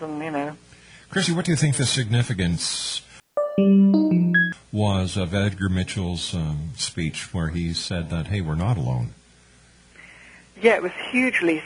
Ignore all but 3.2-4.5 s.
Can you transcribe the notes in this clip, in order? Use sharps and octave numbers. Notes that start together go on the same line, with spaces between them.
D5
G3
D#4
F3
G#6